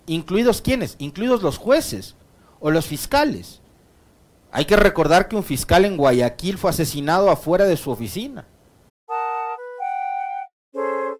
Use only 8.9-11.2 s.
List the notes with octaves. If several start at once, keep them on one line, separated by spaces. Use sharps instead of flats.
A#4 F#5 A5 D#6
B4
F#5 G5
C#4 G#4 A4 C5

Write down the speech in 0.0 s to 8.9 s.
¿Incluidos quiénes? Incluidos los jueces o los fiscales. Hay que recordar que un fiscal en Guayaquil fue asesinado afuera de su oficina,